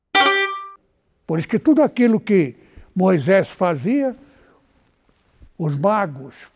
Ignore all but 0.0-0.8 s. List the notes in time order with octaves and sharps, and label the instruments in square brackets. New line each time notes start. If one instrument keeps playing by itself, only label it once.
[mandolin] G4
C#4
G4